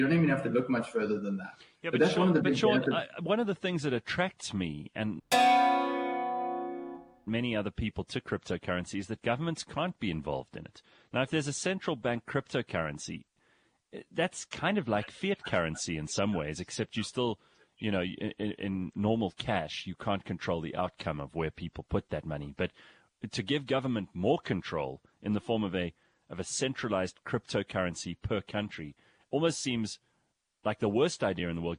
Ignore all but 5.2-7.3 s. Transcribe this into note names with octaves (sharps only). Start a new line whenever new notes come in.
F3 B3 C#4